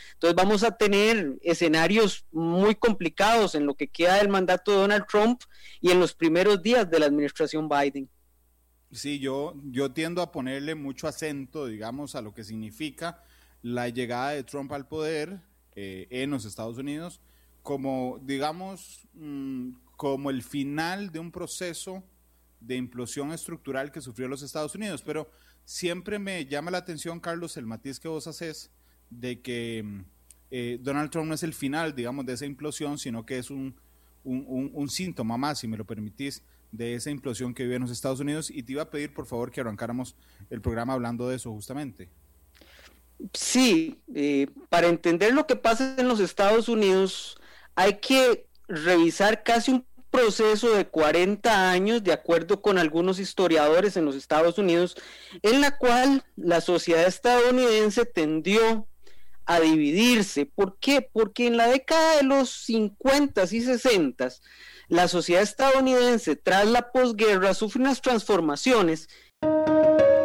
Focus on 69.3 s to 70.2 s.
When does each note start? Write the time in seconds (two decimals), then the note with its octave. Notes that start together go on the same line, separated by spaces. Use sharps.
69.43 D#4
69.67 D#4
69.83 D#4
69.99 C#5